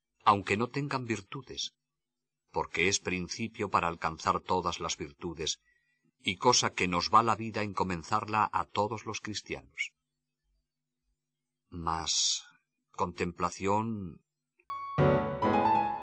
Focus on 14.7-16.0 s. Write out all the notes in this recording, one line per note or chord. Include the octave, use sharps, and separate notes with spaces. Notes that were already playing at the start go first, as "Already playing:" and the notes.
Already playing: C#6
D2 D3 F#3 B3
A2 G#3 B3 B5
G#5
A5
G#5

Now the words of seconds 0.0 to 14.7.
aunque no tengan virtudes, porque es principio para alcanzar todas las virtudes, y cosa que nos va la vida en comenzarla a todos los cristianos. Mas contemplación